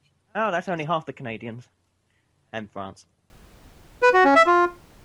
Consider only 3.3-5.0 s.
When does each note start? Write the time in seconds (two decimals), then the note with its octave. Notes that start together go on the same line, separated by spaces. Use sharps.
4.03 B4
4.14 F#4
4.25 C#4
4.36 E5
4.47 F4